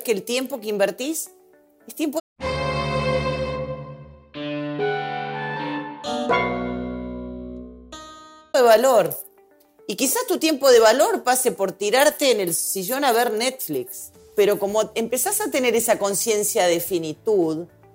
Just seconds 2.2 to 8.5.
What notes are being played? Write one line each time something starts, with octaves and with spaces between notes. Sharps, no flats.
D2 C#3 C5
D3 D5
D2 G#4 B4 F#5 G5
A5
D4 C5 A#5
A#3 B3 D4
B1 B4 F5 C#6
D#4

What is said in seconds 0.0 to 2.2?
que el tiempo que invertís es tiempo